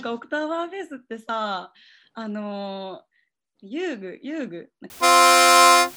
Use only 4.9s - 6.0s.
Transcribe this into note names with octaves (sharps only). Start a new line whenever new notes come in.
C4 F4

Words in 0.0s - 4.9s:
かオクターバーフェスってさあのー遊具遊具なん。